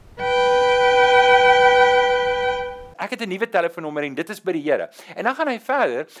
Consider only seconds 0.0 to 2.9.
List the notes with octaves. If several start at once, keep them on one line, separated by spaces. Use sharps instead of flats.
B4 G5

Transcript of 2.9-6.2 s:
Ek het 'n nuwe telefoonnommer en dit is by die Here. En dan gaan hy verder.